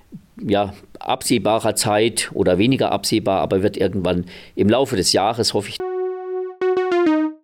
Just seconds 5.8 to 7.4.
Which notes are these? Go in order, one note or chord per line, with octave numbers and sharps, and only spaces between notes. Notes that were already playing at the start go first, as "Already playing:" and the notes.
Already playing: F#4
F#4
F#4
F4
D#4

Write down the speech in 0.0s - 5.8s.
ja, absehbarer Zeit oder weniger absehbar, aber wird irgendwann im Laufe des Jahres, hoffe ich